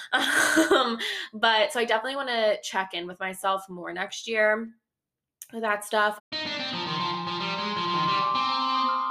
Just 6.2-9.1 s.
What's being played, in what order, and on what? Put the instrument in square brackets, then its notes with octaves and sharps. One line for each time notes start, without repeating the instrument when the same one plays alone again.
[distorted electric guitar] D#4
D4
C4
[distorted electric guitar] F3 [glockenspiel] A#5
[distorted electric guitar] D#3 [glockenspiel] C6
[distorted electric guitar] F3 [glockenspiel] A#5
[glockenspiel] G#5
[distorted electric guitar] F3 [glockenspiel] G#5
[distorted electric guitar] G3 [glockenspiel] A#5
[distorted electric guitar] G#3 [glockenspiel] A#5
[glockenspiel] C6
[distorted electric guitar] F3
[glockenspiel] C6
[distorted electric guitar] F3
[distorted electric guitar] D#3 [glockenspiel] C6
[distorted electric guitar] G3 [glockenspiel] D6
[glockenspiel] G#5
[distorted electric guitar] C4 [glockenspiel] G#5
[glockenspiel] A#5
C6
D#6
F6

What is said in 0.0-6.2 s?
yeah. um, but so I definitely want to check in with myself more next year with that stuff.